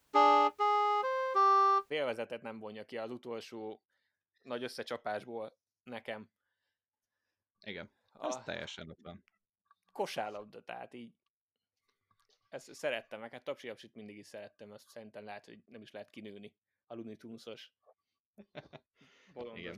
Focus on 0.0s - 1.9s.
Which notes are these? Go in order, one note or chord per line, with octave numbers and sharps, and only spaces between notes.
D4 G#4
G#4
C5
G4